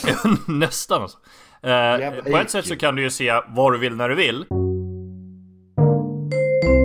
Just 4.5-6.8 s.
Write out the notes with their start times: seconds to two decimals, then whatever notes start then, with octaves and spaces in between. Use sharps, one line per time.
4.51 F#2 F#3
5.78 G#2 D3 A#3
6.32 C5
6.62 C2 E3 C4 C5